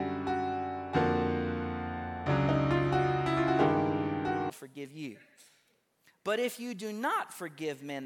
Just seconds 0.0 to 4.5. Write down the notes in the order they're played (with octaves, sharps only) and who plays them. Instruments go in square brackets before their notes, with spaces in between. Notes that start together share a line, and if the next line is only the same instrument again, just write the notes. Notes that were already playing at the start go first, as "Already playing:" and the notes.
Already playing: [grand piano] F#2 D3 G3 F#4
F#4
F2 D3 F3 A#3 F#4
C#2 C#3 F#3 D4
D#4
F4
F#4
E4
F4
F#4
G2 D#3 G#3 G4
F#4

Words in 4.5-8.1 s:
forgive you. But if you do not forgive men